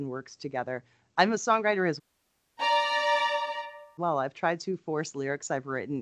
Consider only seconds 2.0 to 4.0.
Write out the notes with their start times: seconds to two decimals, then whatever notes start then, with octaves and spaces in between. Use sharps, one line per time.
2.61 D5 A#5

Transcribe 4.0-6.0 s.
well. I've tried to force lyrics I've written